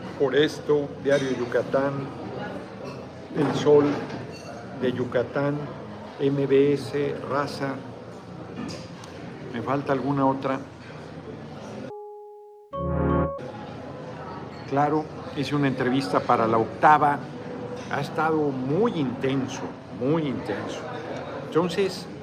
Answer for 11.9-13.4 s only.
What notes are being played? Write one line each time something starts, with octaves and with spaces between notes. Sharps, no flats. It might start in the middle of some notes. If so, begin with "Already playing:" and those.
Already playing: G#4 G#5
D#2 C#3 F3 C#5 C#6
C#5 C#6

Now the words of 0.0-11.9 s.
por esto, Diario Yucatán, El Sol de Yucatán, MBS, Raza, me falta alguna otra.